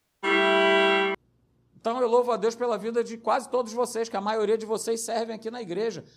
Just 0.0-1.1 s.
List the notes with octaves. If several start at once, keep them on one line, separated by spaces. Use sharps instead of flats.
G3 A3 E4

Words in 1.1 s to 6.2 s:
Então eu louvo a Deus pela vida de quase todos vocês, que a maioria de vocês servem aqui na igreja.